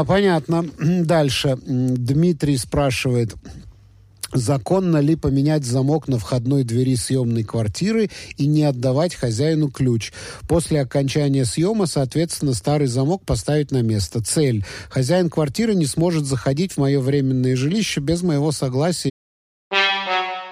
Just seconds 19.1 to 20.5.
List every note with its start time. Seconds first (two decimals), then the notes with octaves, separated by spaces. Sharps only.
19.73 G3
20.07 F#3